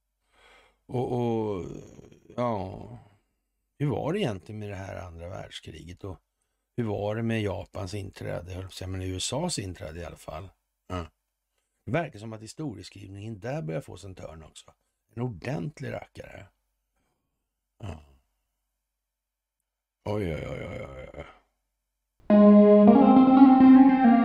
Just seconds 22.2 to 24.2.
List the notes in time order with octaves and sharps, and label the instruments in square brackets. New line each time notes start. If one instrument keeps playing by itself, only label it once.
[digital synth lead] G#3
A#3
C#4
C4
C4
C4
C#4
C4
C4
C#4
C4
A#3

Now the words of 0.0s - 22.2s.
Och, och ja, hur var det egentligen med det här andra världskriget och hur var det med Japans inträde, höll jag men USAs inträde i alla fall? Ja. Det verkar som att historieskrivningen där börjar få sin törn också. En ordentlig rackare. Ja. Oj, oj, oj, oj, oj.